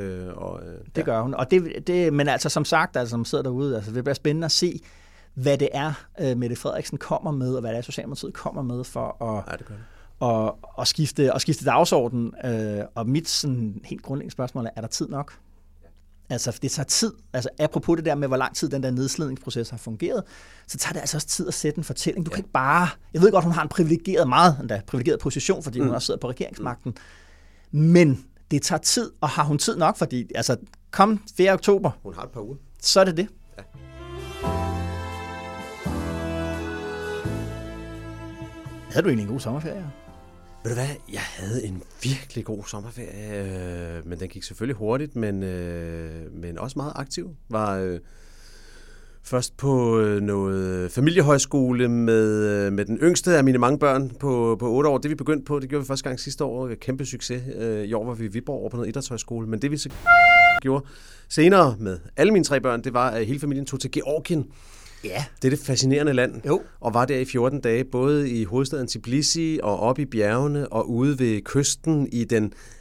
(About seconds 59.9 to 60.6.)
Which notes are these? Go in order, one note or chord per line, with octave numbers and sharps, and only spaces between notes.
F5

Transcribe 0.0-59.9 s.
Øh, og, øh, det ja. gør hun. Og det, det, men altså som sagt, altså, som sidder derude, altså, det bliver spændende at se, hvad det er, øh, Mette Frederiksen kommer med, og hvad det er, Socialdemokratiet kommer med for at, ja, det gør det. Og, og, skifte, og skifte dagsorden. Øh, og mit sådan, helt grundlæggende spørgsmål er, er der tid nok? Altså, det tager tid. Altså, apropos det der med, hvor lang tid den der nedslidningsproces har fungeret, så tager det altså også tid at sætte en fortælling. Du ja. kan ikke bare... Jeg ved godt, hun har en privilegeret, meget endda, privilegeret position, fordi mm. hun også sidder på regeringsmagten. Men det tager tid, og har hun tid nok? Fordi, altså, kom 4. oktober. Hun har et par uger. Så er det det. Ja. Havde du egentlig en god sommerferie? Ved du hvad, jeg havde en virkelig god sommerferie, øh, men den gik selvfølgelig hurtigt, men, øh, men også meget aktiv. Var øh, først på øh, noget familiehøjskole med, øh, med den yngste af mine mange børn på, på 8 år. Det vi begyndte på, det gjorde vi første gang sidste år. Kæmpe succes. Øh, I år var vi i Viborg over på noget idrætshøjskole, men det vi så